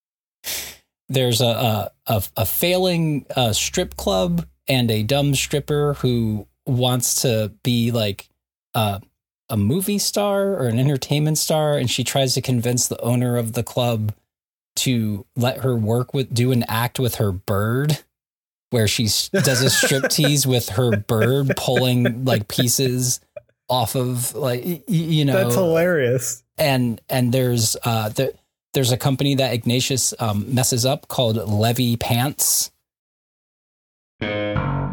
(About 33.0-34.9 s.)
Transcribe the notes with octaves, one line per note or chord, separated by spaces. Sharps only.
G#2
F#1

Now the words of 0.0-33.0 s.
there's a a, a, a failing uh, strip club and a dumb stripper who wants to be like a movie star or an entertainment star, and she tries to convince the owner of the club to let her work with do an act with her bird where she does a strip tease with her bird pulling like pieces off of like you know That's hilarious. and and there's uh there, there's a company that Ignatius um, messes up called Levy Pants.